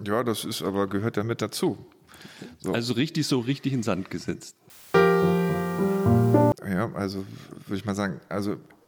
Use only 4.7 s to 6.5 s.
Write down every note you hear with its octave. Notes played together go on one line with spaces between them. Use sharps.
F3 G4 A#4
F3
F3
G3
A#2
D4